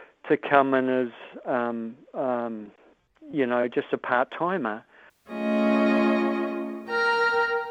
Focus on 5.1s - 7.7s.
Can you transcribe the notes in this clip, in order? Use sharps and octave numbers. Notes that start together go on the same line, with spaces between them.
A3 C#4 F4 G#4 D#5
A#4 G5 A#5 F6